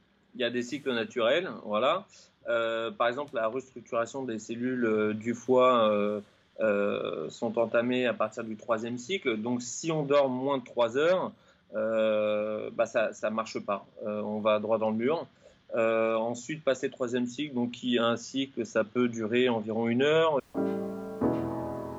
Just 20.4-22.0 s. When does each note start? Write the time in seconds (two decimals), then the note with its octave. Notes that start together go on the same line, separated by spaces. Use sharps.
20.54 A1 A2 G3
21.21 F1 E2 B2 B3 E4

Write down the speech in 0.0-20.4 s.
Il y a des cycles naturels, voilà. par exemple, la restructuration des cellules du foie euh, sont entamés à partir du troisième cycle. Donc si on dort moins de 3 heures, euh, bah ça ne marche pas. Euh, on va droit dans le mur. ensuite, passer le troisième cycle, donc qui un cycle, ça peut durer environ une heure,